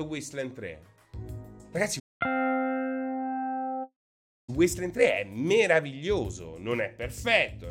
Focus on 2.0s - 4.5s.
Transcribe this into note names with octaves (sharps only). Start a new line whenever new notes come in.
C4 F5